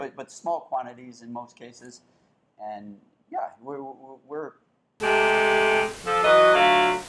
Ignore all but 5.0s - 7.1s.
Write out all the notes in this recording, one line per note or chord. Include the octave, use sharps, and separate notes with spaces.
C3 G#3 A3 G4 A4
F3 A4
E3 F#3 F#4 B4 D#5
D3 F#3 A3 F4 E5 F5